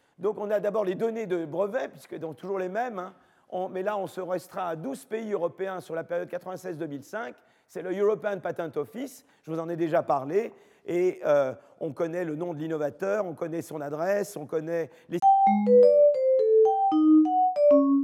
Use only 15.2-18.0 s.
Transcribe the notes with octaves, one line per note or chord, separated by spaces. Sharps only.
G5
G#3
B4
D5
C5
A4
G5
D#4
F#5
D5
C#4